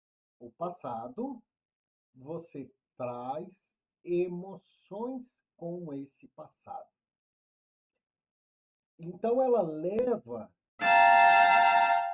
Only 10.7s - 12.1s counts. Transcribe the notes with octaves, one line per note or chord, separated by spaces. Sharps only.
F5 G5 A5 A#5